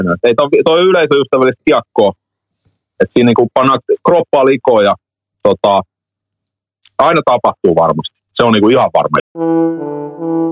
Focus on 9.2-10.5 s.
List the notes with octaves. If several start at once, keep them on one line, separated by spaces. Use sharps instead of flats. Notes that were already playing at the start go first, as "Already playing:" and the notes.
E3
D3
E3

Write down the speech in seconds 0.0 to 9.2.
aina. Ei toi, toi yleisöystävällistä kiekkoa. Että siinä niinku pannaan kroppaa likoon ja tota, aina tapahtuu varmasti. Se on niinku ihan varma